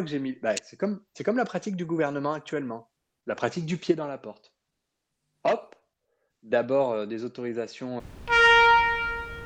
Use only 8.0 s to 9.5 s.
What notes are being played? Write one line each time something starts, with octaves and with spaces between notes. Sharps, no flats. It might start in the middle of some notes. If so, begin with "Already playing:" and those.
A#4